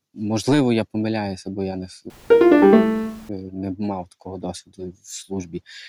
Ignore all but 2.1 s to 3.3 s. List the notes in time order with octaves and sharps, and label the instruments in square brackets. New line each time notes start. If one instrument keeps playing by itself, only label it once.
[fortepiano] A#4
F4
D4
G3
A3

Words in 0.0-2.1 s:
Можливо, я помиляюся, бо я не